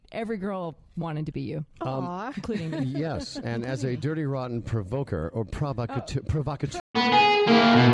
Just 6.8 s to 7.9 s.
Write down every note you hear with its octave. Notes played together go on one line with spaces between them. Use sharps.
B3
G#4
A#3 E4
B2